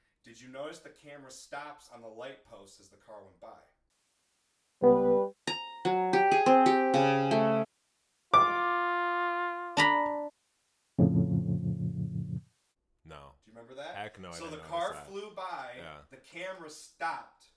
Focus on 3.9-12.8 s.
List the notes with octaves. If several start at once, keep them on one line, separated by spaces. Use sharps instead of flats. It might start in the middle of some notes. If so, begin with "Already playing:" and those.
C#2 G3 B3 B4
A#5
F#3
G4
G#4
C4
G4
C#3
A3
F4 D6
D4 A#5 B5
F2 A2 C#3 F3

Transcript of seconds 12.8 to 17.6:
no. Do you remember that? Heck no, I So the car that. flew by. Yeah. The camera stopped.